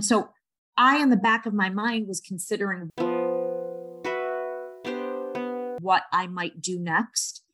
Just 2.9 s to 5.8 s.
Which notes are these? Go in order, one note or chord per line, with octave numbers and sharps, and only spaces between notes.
F3 B3
F#4 B4 E5
B3 D4 G4 C5
B3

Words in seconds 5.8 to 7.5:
what I might do next.